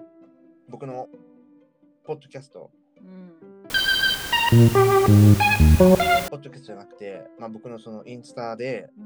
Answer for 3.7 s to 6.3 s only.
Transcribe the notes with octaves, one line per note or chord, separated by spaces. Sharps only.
G6
A#5
A#2
G4
G#2
G#5
D#2
F#3
F5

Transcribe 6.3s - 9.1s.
ポッドキャストじゃなくて、まあ、僕のそのインスタで、うん。